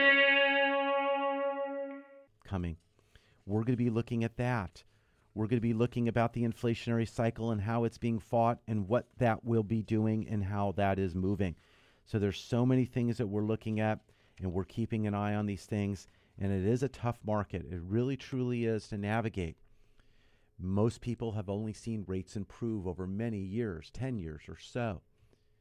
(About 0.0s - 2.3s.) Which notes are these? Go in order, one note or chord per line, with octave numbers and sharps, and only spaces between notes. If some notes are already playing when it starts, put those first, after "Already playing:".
Already playing: C#4